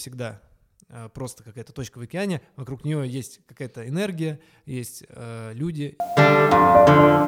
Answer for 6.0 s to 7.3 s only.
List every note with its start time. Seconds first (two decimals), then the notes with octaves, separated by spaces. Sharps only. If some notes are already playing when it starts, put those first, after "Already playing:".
Already playing: F5
6.17 D3 G3 D4
6.51 F2 F5
6.75 D5
6.87 D3 F3
6.99 D5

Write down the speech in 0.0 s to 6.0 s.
всегда а, просто какая-то точка в океане, вокруг нее есть какая-то энергия, есть э, люди,